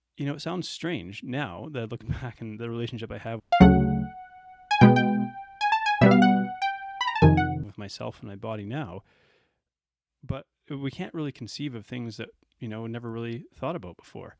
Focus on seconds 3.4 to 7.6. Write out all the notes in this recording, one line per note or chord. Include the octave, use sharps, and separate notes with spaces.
F5
D2 C#3 F#3 A3 F#5
G#5
B2 G#3 B3 G5
G5
G#5
A5
G#5
B2 G3 B3 E5
F5
F#5
G5
B5
A#5
A5
F2 C3 D#3 G#5
F#5